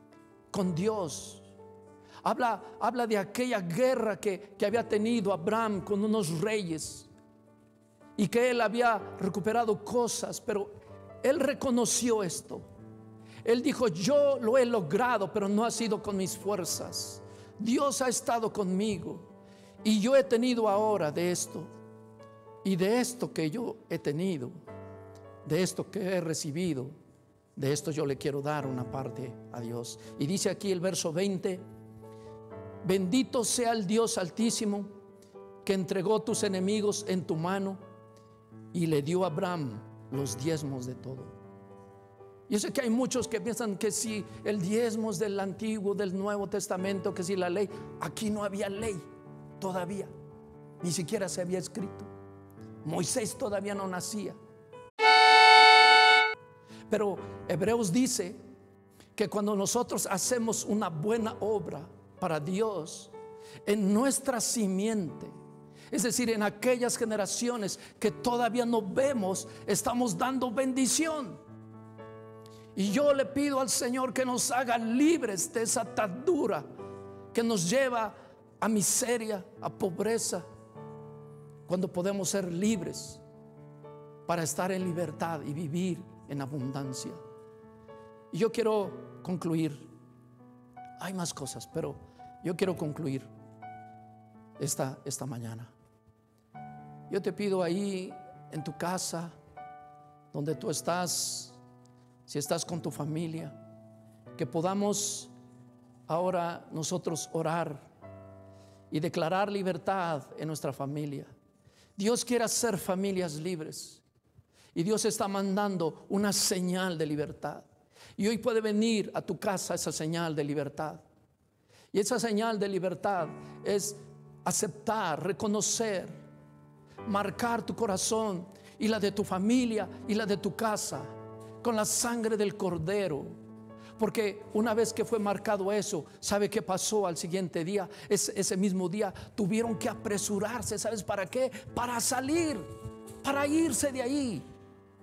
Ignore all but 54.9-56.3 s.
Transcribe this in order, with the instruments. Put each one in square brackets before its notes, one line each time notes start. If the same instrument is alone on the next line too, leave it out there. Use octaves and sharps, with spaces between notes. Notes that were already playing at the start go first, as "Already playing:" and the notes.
[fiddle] A4 F#5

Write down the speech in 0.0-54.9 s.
con Dios. Habla, habla de aquella guerra que, que había tenido Abraham con unos reyes y que él había recuperado cosas, pero él reconoció esto. Él dijo, yo lo he logrado, pero no ha sido con mis fuerzas. Dios ha estado conmigo y yo he tenido ahora de esto. Y de esto que yo he tenido, de esto que he recibido, de esto yo le quiero dar una parte a Dios. Y dice aquí el verso 20, bendito sea el Dios altísimo que entregó tus enemigos en tu mano y le dio a Abraham los diezmos de todo. Yo sé que hay muchos que piensan que si el diezmo es del Antiguo, del Nuevo Testamento, que si la ley, aquí no había ley todavía, ni siquiera se había escrito. Moisés todavía no nacía.